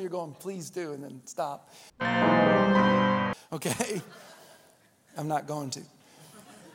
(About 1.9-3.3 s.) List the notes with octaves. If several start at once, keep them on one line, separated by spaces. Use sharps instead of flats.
B1 A#3 C5 A6
E3 G#3 D#4
G3 G4
G2 B2 B5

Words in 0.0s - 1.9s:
you are going, please do, and then stop,